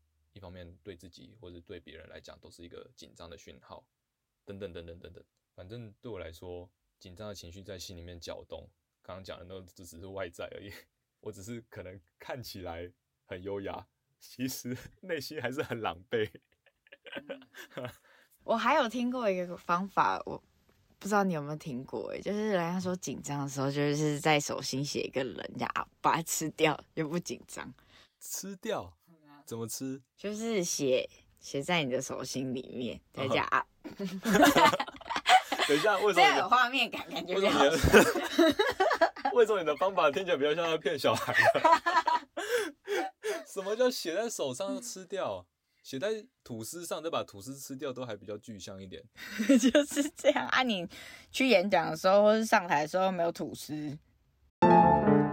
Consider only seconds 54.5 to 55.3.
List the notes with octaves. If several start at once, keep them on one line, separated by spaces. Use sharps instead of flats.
F3 A3 A5
G#5
A5
D2
D3 G#3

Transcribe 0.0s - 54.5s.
一方面对自己或者对别人来讲都是一个紧张的讯号，等等等等等等，反正对我来说，紧张的情绪在心里面搅动，刚刚讲的那只是外在而已，我只是可能看起来很优雅，其实内心还是很狼狈。我还有听过一个方法，我。不知道你有没有听过？哎，就是人家说紧张的时候，就是在手心写一个人家把它吃掉，就不紧张。吃掉？怎么吃？就是写写在你的手心里面，再加啊。等一下，为什么？有画面感，感觉比较好。为什么你的方法听起来比较像在骗小孩？什么叫写在手上就吃掉？写在吐司上，再把吐司吃掉，都还比较具象一点。就是这样啊！你去演讲的时候，或是上台的时候没有吐司，